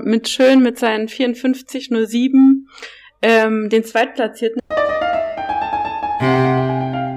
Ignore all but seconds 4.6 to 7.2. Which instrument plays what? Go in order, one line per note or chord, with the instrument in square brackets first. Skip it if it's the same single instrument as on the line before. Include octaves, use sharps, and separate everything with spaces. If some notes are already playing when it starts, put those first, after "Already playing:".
[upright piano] D#5
D5
D#5
F5
E5
G5
G#5
A5
G#5
A5
G#5
[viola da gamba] C3 [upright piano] G5
[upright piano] F#5
G5
F#5
G5
G#5
G5
F5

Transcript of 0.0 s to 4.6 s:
mit schön mit seinen 54,07 ähm, den Zweitplatzierten